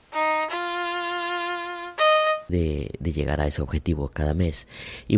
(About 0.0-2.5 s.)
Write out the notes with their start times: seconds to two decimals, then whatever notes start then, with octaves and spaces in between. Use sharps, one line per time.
0.13 D#4
0.51 F4
1.98 D#5